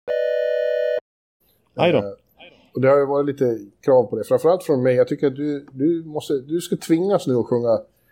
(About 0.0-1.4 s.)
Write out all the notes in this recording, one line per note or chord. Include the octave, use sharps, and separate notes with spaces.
B4 D5 D#5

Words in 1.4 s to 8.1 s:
Aj då. Eh, Och det har ju varit lite krav på det. Framförallt från mig. Jag tycker att du, du, måste, du ska tvingas nu att sjunga